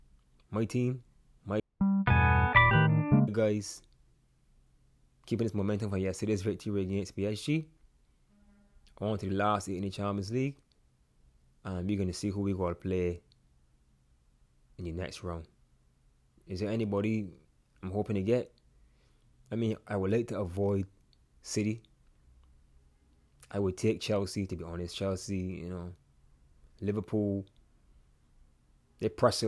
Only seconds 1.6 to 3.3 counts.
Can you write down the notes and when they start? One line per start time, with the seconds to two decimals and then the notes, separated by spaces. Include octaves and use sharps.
1.81 G3
2.07 E2 G2 B2 B3 A4 G#5
2.55 D#1 B1 A#2 D5 B5 D6
2.71 A2 D#3 G4 B4
2.89 D4
3.12 C#3 G#3 A#3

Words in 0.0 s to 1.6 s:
my team, my